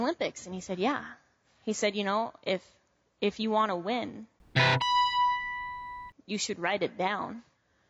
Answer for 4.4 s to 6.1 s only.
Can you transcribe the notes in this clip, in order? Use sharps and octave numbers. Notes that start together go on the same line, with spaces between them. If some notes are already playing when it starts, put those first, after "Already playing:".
C3 B4
B5